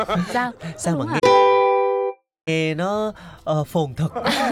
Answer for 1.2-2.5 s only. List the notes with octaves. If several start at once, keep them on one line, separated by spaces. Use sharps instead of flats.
G4 B4